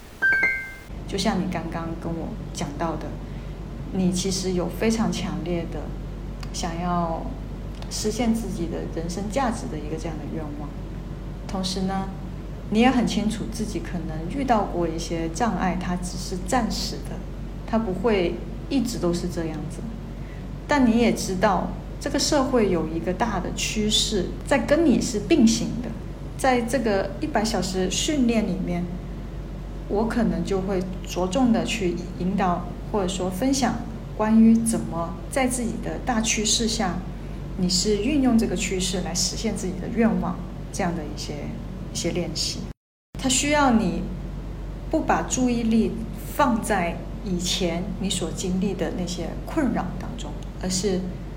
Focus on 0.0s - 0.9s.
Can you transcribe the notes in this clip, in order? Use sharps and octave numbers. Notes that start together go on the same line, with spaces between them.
G6
C#7
C7